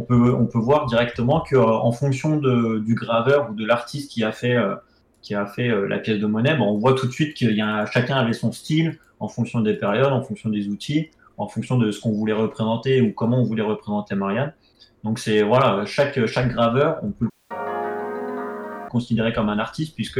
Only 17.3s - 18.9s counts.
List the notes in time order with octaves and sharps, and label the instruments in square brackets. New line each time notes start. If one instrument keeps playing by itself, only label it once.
[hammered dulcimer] G#2 F#3 A#3 F#4 A#4
F4 G#4
D#4 F#4
B3
B3
B3
A#3
D#4
D4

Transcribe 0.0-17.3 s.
peut, on peut voir directement que en fonction de, du graveur ou de l'artiste qui a fait qui a fait euh, la pièce de monnaie, on voit tout de suite qu'il y a chacun avait son style en fonction des périodes, en fonction des outils, en fonction de ce qu'on voulait représenter ou comment on voulait représenter Marianne. Donc c'est voilà, chaque chaque graveur, on peut le